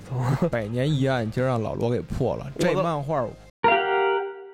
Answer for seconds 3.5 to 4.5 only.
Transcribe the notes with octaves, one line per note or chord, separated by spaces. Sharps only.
G4 A#4 F5 F#5